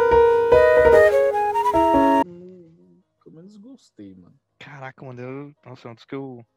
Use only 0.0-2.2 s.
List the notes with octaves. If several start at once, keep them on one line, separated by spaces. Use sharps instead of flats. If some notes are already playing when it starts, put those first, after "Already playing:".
Already playing: A#4 B4
A#4
B4 D#5
B4
A#4
G#4 D#5
C#5
G#5
A#5
B5
E4 A#5
C#4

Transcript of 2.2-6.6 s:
não- que eu menos gostei, mano. Caraca, mano, eu, nossa, é um dos que eu.